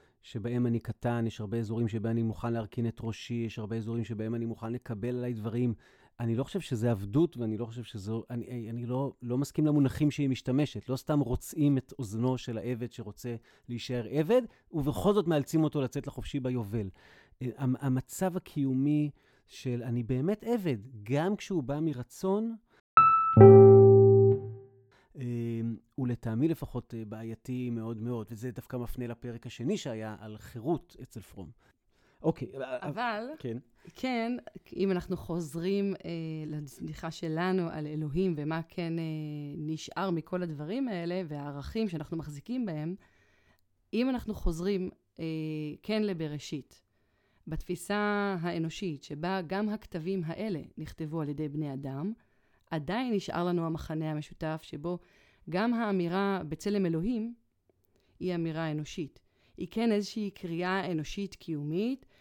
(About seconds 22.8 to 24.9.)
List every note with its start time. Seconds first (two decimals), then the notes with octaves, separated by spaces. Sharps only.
22.97 E6
23.37 A2 G4